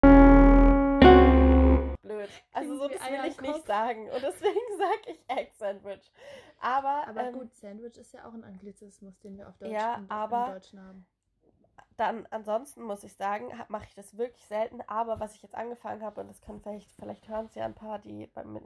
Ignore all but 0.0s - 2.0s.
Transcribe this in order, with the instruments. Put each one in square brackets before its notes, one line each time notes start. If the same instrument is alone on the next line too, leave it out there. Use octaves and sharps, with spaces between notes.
[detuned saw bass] E1 [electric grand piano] C#4
[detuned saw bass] C#2 [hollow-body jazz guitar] C4 F#4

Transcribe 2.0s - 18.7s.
blöd. Also so, das will ich nicht sagen. Und deswegen sage ich Egg Sandwich. Aber, aber ähm, gut, Sandwich ist ja auch ein Anglizismus, den wir auf Deutsch ja, aber im Deutschen haben. Dann ansonsten muss ich sagen, mache ich das wirklich selten. Aber was ich jetzt angefangen habe, und das kann vielleicht, vielleicht hören es ja ein paar, die bei, mit